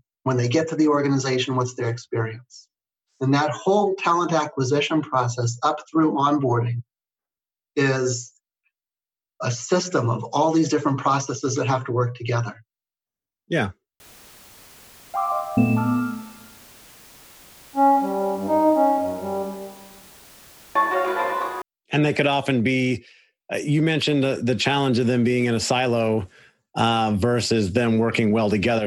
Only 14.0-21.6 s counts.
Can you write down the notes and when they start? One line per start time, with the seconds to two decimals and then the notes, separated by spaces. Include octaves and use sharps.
15.14 F5 G5 C6 D6 E6
15.28 D#5 F5 G5
15.57 A#2 A3 B3 E7
15.76 A5 D6 E6 F6
17.76 C#4
18.01 G3
18.36 G2
18.48 D#4
18.76 C#4
19.00 F#2
19.21 G3
20.75 E3 G#3 A5 C#6
20.91 F#4 C#5 F5
21.05 G#3 A#3 B4
21.16 C#3 A#3 C5 A5
21.28 G#3 B4
21.40 F#4 G#4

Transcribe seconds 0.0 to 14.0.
when they get to the organization, what's their experience? And that whole talent acquisition process up through onboarding is a system of all these different processes that have to work together. Yeah.